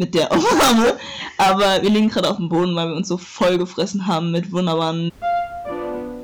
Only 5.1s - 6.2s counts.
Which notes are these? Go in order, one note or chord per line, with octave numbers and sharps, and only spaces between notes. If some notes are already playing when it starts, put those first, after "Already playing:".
F5
F3 B3 D4 D5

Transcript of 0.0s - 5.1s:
mit der Aufnahme. Aber wir liegen gerade auf dem Boden, weil wir uns so voll gefressen haben mit wunderbaren